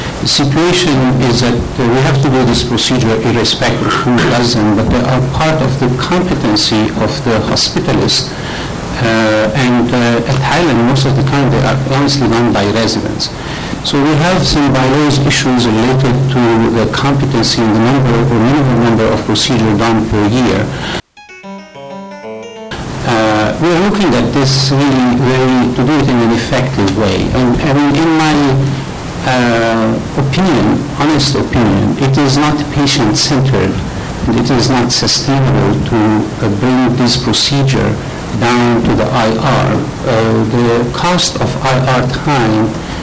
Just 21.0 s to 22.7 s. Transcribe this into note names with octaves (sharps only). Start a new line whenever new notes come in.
G#5
F#4
G3
D#4
C#3
G3
D4
A2
A#4
A3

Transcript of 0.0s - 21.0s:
The situation is that uh, we have to do this procedure irrespective of who does them, but they are part of the competency of the hospitalist. Uh, and uh, at Highland, most of the time, they are honestly done by residents. So we have some bylaws issues related to the competency and the number or minimum number of procedure done per year.